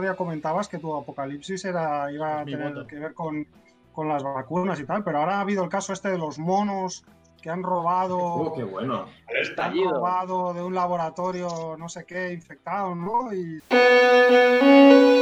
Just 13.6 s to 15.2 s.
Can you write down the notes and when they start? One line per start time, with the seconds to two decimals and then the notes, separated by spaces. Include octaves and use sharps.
13.71 B3
14.31 B3
14.61 C#4
14.91 B4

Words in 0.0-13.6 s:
día comentabas que tu apocalipsis era, iba a tener voto. que ver con, con las vacunas y tal, pero ahora ha habido el caso este de los monos que han robado, Uh, qué bueno. Han robado de un laboratorio no sé qué infectado, ¿no? Y